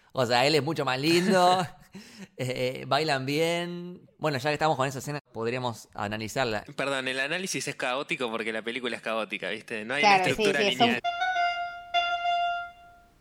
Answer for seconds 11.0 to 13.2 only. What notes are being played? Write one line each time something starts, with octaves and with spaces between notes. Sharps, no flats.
F5
F#5
F5
F5
F5
F5